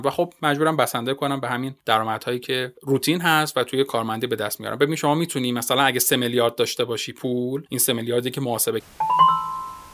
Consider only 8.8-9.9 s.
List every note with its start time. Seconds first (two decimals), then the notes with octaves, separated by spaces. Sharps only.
9.00 A5
9.10 B5
9.19 C6
9.28 E6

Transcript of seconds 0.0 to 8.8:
و خب مجبورم بسنده کنم به همین درآمدهایی که روتین هست و توی کارمندی به دست میارم. ببین شما می‌تونی مثلا اگه 3 میلیارد داشته باشی پول این 3 میلیاردی که محاسبه